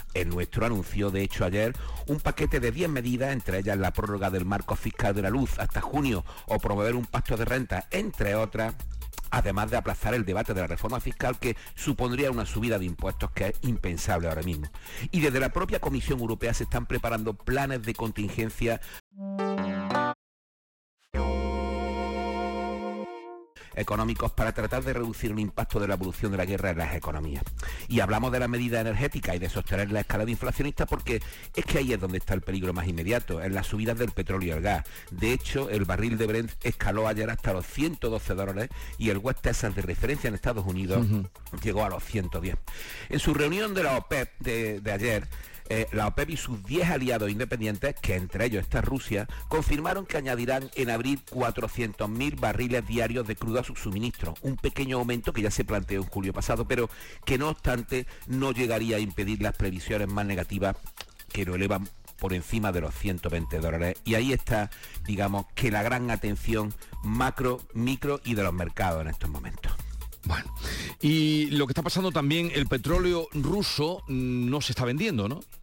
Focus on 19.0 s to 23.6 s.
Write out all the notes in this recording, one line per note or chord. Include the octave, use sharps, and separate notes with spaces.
G3
G4 A4
F#2
B2 B3 D4
C2 G#3 D#4 F4 A#4 C5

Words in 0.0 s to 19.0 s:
El nuestro anunció, de hecho, ayer un paquete de 10 medidas, entre ellas la prórroga del marco fiscal de la luz hasta junio o promover un pacto de renta, entre otras además de aplazar el debate de la reforma fiscal que supondría una subida de impuestos que es impensable ahora mismo. Y desde la propia Comisión Europea se están preparando planes de contingencia